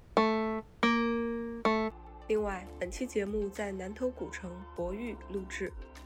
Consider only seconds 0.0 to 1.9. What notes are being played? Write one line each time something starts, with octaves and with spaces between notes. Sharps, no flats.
A3
A#3
A3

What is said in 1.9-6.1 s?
另外，本期节目在南头古城博玉录制，